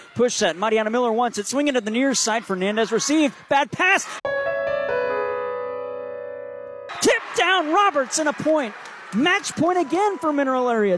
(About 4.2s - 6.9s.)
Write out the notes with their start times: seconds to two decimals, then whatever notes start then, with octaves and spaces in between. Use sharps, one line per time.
4.25 C#5
4.46 E5
4.67 D5
4.89 B4
5.09 G#4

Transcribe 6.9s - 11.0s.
Tipped down. Roberts a point. Match point again for Mineral Area.